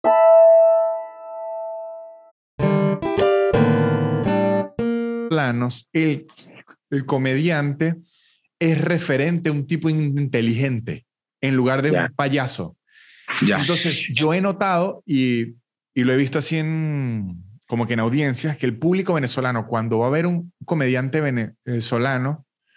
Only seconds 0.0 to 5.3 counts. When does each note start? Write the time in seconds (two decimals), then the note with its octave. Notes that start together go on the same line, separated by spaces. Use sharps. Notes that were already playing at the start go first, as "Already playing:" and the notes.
0.04 E5 A5 B5
2.59 D3 D#3 G3
3.02 E4 G4
3.18 G4 G#4 B4 D5 F5
3.53 A2 D3 D#3 A#3 B3
4.23 A2 G3 D4
4.79 A#3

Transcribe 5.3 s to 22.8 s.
el, el comediante es referente a un tipo inteligente en lugar de un payaso. Entonces yo he notado y, y, lo he visto así en como que en audiencias que el público venezolano cuando va a ver un comediante venezolano